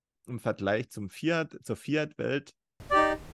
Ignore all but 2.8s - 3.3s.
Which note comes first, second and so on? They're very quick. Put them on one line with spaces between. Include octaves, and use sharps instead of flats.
D5 G4 D#4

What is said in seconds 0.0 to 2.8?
im Vergleich zum Fiat, zur Fiat-Welt